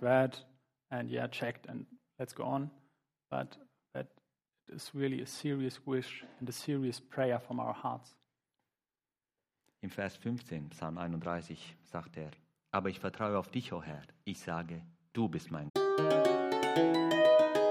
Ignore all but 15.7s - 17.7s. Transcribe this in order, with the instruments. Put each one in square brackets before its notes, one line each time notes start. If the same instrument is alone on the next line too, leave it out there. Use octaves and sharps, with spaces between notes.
[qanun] G4
D#3
C#4
F#4
A4
F#5
E3
B5
D#5
B4
D#4
G#4